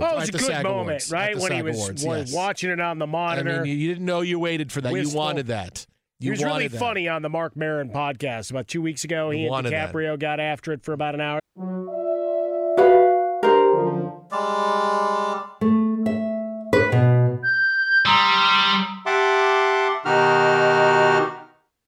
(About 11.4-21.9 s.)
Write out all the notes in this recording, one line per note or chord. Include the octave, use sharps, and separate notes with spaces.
F#3
F4 D5 E5
F#4 B4 F5
D4 G4 A#4 C5
F#2 D3 F3
G3 G#3 D5
A3
E5
B4
B2
G6
G3 A#5 C6 D#6 E6
G4 E5 F#5 A5 C6 D6
B2 D#3 D#4 F#4 G4 F6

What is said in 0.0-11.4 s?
Oh, it at was a the good SAG moment, Awards, right? the When he was, Awards, was yes. watching it on the monitor. I monitor. mean, you didn't know you waited for that. Wistful. You wanted that. he You was really that. funny on the Marc Maron podcast about two weeks ago. He and Wanted that. DiCaprio got after it for about an hour.